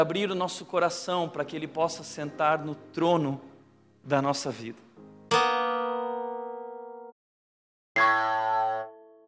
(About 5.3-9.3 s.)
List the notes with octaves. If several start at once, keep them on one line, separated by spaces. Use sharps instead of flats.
A#3 B3
A2 C#6 G#6 C7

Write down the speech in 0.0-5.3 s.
abrir o nosso coração para que Ele possa sentar no trono da nossa vida